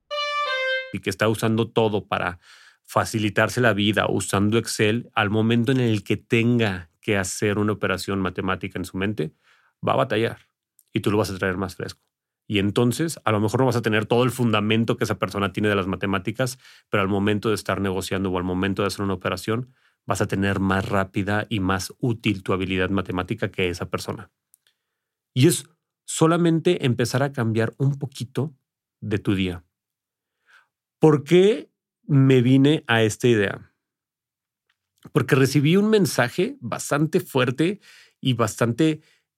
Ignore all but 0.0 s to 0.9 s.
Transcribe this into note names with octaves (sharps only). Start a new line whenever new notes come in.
D5
C5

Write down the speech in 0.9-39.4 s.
y que está usando todo para facilitarse la vida usando Excel al momento en el que tenga que hacer una operación matemática en su mente, va a batallar y tú lo vas a traer más fresco. Y entonces a lo mejor no vas a tener todo el fundamento que esa persona tiene de las matemáticas, pero al momento de estar negociando o al momento de hacer una operación, vas a tener más rápida y más útil tu habilidad matemática que esa persona. Y es solamente empezar a cambiar un poquito de tu día. ¿Por qué me vine a esta idea? Porque recibí un mensaje bastante fuerte y bastante,